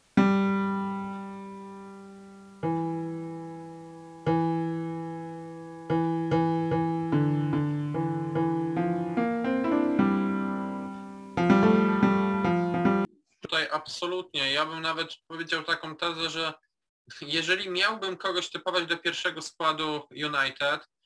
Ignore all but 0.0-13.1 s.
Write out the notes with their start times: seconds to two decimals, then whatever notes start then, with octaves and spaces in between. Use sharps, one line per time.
0.17 G3
2.63 E3
4.27 E3
5.90 E3
6.31 E3
6.71 E3
7.12 D3
7.53 D3
7.94 E3
8.35 E3
8.76 F3
9.17 A#3
9.44 C4
9.64 E4
9.71 D4
9.99 G3
11.37 F3
11.50 G3
11.63 A3
12.03 G3
12.44 F3
12.74 F3
12.85 G3